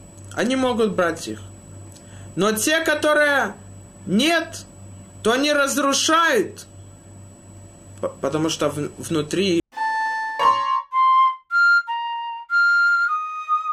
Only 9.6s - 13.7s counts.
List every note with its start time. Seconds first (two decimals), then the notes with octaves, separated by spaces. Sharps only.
9.74 A5
10.39 C#5 A#5 C6
10.92 C6
11.52 F6
11.88 A#5
12.50 F6
13.08 D#6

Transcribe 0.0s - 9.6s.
Они могут брать их. Но те, которые нет, то они разрушают, потому что внутри